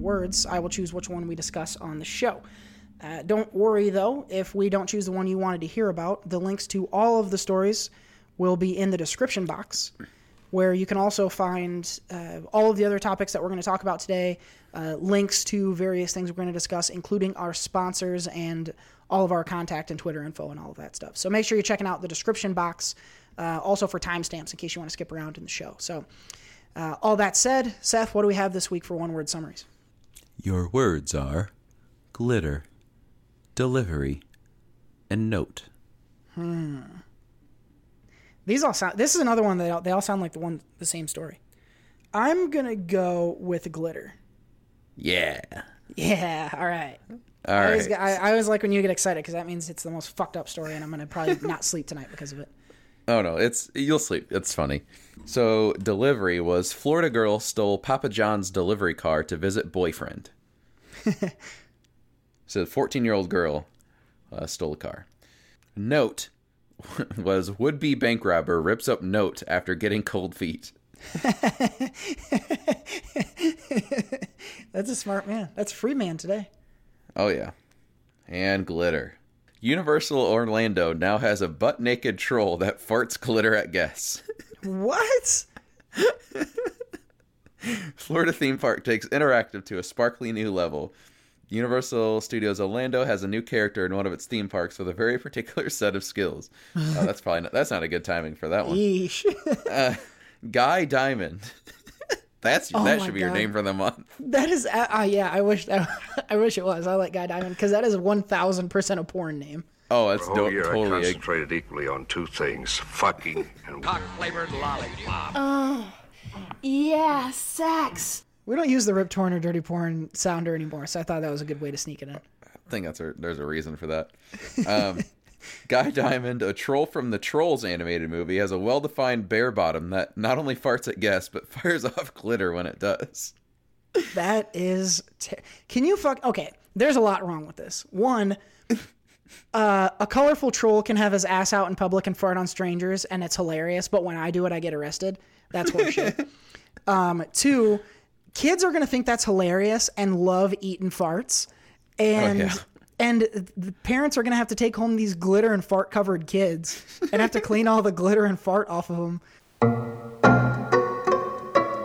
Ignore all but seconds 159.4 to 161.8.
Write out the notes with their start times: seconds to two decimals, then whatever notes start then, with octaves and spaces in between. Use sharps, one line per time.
159.62 A#2
160.24 B1 F3 G#3 C5 F5 G5
160.72 F#4 B4 A#5
161.07 F#4 C5
161.55 E4 C#5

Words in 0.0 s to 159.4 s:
words, I will choose which one we discuss on the show. Uh, don't worry though, if we don't choose the one you wanted to hear about, the links to all of the stories will be in the description box, where you can also find uh, all of the other topics that we're going to talk about today, uh, links to various things we're going to discuss, including our sponsors and all of our contact and Twitter info and all of that stuff. So make sure you're checking out the description box, uh, also for timestamps in case you want to skip around in the show. So, uh, all that said, Seth, what do we have this week for one word summaries? Your words are glitter, delivery, and note. These all sound. This is another one that all, they all sound like the one, the same story. I'm gonna go with glitter. Yeah. Yeah, all right. All I, always, right. I, I always like when you get excited because that means it's the most fucked up story, and I'm gonna probably not sleep tonight because of it. Oh no, it's you'll sleep. It's funny. So delivery was Florida girl stole Papa John's delivery car to visit boyfriend. so 14 year old girl uh, stole a car. Note was would be bank robber rips up note after getting cold feet. That's a smart man. That's a free man today. Oh yeah, and glitter. Universal Orlando now has a butt naked troll that farts glitter at guests. What? Florida theme park takes interactive to a sparkly new level. Universal Studios Orlando has a new character in one of its theme parks with a very particular set of skills. Oh, that's probably not, that's not a good timing for that one. Yeesh. Guy Diamond. That's that Oh my should be your name for the month. that is, uh, uh, yeah. I wish that. I wish it was. I like Guy Diamond because that is one thousand percent a porn name. Oh, that's The whole do- year I totally. A, concentrated equally on two things fucking and Cock-flavored lollipop. Yeah, sex. We don't use the Rip Torn or Dirty Porn sounder anymore, so I thought that was a good way to sneak it in. I think that's a, there's a reason for that. Um, Guy Diamond, a troll from the Trolls animated movie, has a well-defined bare bottom that not only farts at guests but fires off glitter when it does. That is. Ter- Can you fuck? Okay, there's a lot wrong with this. One, uh, a colorful troll can have his ass out in public and fart on strangers, and it's hilarious. But when I do it, I get arrested. That's horseshit. um, two, kids are gonna think that's hilarious and love eating farts, and. yeah. And the parents are gonna have to take home these glitter and fart covered kids and have to clean all the glitter and fart off of them.